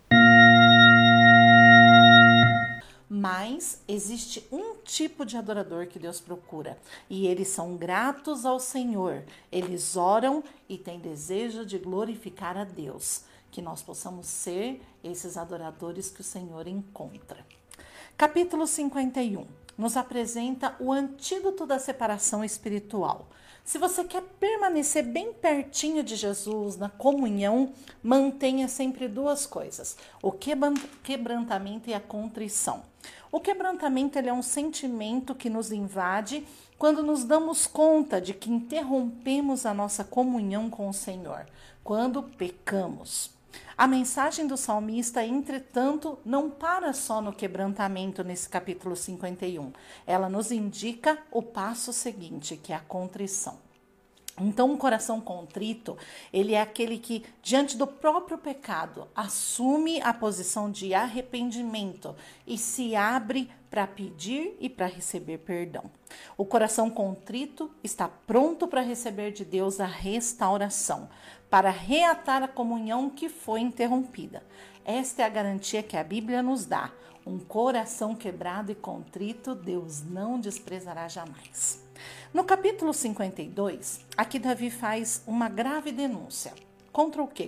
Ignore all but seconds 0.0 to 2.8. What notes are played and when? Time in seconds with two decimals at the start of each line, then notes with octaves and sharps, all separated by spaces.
0.11 A#2 F5 A#6